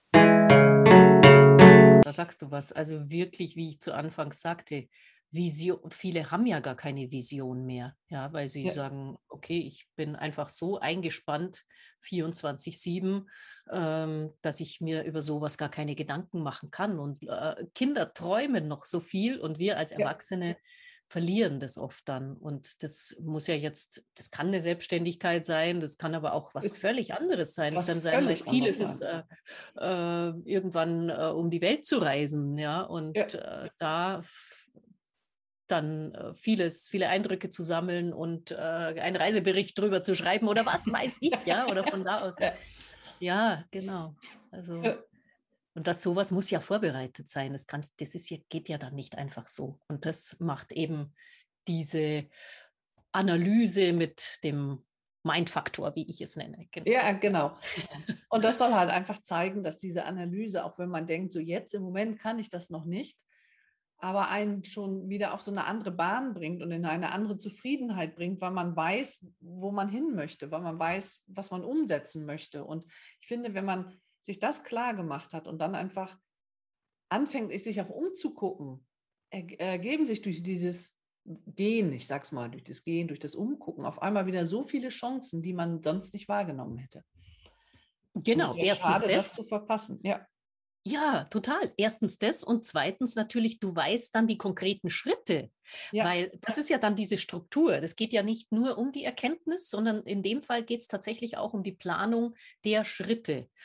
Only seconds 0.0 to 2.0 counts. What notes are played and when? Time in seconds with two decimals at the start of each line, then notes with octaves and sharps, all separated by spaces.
0.14 E3 G#3
0.50 C#3
0.86 F#3 A3
1.23 C#3
1.59 F#3 A3